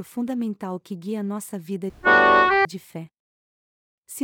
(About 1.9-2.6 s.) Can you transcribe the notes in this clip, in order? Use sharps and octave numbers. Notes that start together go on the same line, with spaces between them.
A2 G3 B3 D4 F#4
G4